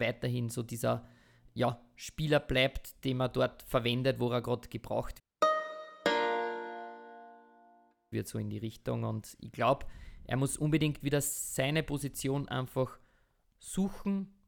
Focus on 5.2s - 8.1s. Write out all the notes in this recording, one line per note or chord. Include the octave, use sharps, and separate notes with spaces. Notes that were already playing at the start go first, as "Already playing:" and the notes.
D#5
A#3 D4 F4 A#4